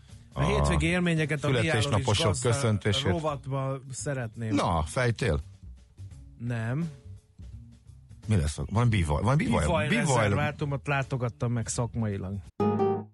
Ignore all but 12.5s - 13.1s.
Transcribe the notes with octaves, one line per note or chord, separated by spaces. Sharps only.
G#2 D#3 F#3 A3 G#4
G4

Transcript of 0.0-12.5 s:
A, a hétvégi élményeket a születésnaposok köszöntését. rovatba szeretném. Na, fejtél? Nem. Mi lesz? Van bivaj? Van bivaj? Bivaj bivaj, rezervátumot látogattam meg szakmailag.